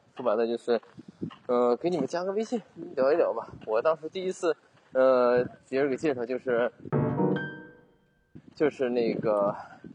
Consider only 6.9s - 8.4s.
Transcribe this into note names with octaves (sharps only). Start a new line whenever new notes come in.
G1 F2 B2
D3 D#3 F#3 G3 A#3 B4
G6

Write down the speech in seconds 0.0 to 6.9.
说白了就是，呃，给你们加个微信聊一聊吧。我当时第一次，呃，别人给介绍就是